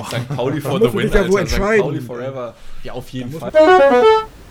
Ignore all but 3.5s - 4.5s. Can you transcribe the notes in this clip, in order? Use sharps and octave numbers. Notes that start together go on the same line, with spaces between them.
D#4
F#4
C#4
B3
A4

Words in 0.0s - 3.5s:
St. Pauli for muss the man win, sich ja. St. entscheiden. Pauli forever. Ja, auf Da jeden muss Fall.